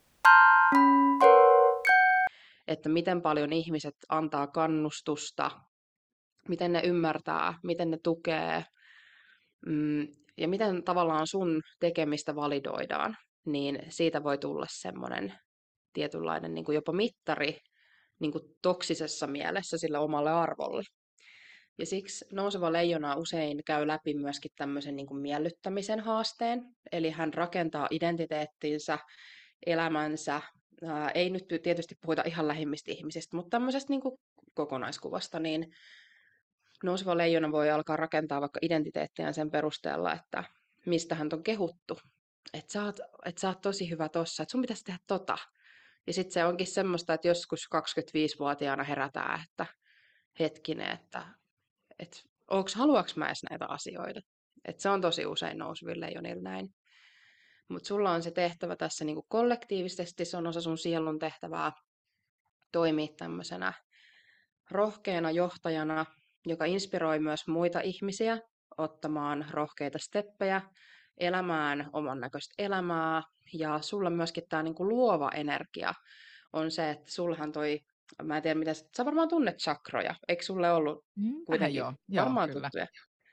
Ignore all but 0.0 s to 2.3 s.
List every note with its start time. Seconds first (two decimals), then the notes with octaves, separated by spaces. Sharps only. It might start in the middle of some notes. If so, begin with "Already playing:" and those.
0.25 A5 A#5 C6 F6 G6
0.72 C#4 B5
1.21 A#4 B4 C#5 F#5 C6
1.85 F#5 G6 C#7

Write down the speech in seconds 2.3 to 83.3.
Että miten paljon ihmiset antaa kannustusta, miten ne ymmärtää, miten ne tukee mm, ja miten tavallaan sun tekemistä validoidaan, niin siitä voi tulla semmoinen tietynlainen niin kuin jopa mittari niin kuin toksisessa mielessä sille omalle arvolle. Ja siksi nouseva leijona usein käy läpi myöskin tämmöisen niin kuin miellyttämisen haasteen, eli hän rakentaa identiteettinsä, elämänsä, ää, ei nyt tietysti puhuta ihan lähimmistä ihmisistä, mutta tämmöisestä niin kuin kokonaiskuvasta, niin nouseva leijona voi alkaa rakentaa vaikka identiteettiään sen perusteella, että mistä hän on kehuttu. Että sä, et sä oot tosi hyvä tossa, että sun pitäisi tehdä tota. Ja sitten se onkin semmoista, että joskus 25-vuotiaana herätään, että hetkinen, että, että onks, haluaks mä edes näitä asioita. Että se on tosi usein nousuville jo näin. Mutta sulla on se tehtävä tässä niinku kollektiivisesti, se on osa sun sielun tehtävää toimia tämmöisenä rohkeana johtajana, joka inspiroi myös muita ihmisiä ottamaan rohkeita steppejä, elämään oman näköistä elämää. Ja sulla myöskin tämä niinku luova energia on se, että sulhan toi, mä en tiedä mitä, sä varmaan tunnet chakroja, eikö sulle ollut mm, kuitenkin joo, varmaan joo, tuttuja?